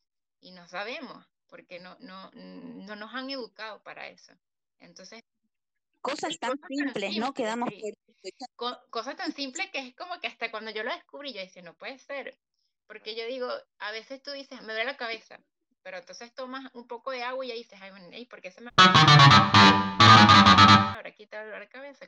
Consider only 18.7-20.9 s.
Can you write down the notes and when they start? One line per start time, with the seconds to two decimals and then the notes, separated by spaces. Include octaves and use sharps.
18.79 F#3
18.96 D#3
19.08 D3
19.19 C#3
19.31 G2
19.54 G2
20.00 G#2
20.08 A2
20.17 G#2
20.29 F#2
20.34 G2
20.46 F#2
20.58 G2
20.68 G2